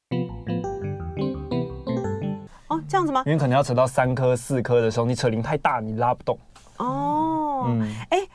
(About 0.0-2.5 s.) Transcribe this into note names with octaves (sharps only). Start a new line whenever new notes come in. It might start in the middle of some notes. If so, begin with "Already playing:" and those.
C3 F3 B3
A1
A2 F3 B3
G1 G4
G2 D3
E2
D3 G3 C4
D2
C3 E3 B3
C2
B2 A3 C4
G4
G2 A4
D3 G3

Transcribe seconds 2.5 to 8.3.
哦，这样子吗？因为可能要扯到三颗四颗的时候，你扯铃太大，你拉不动。哦，嗯，哎，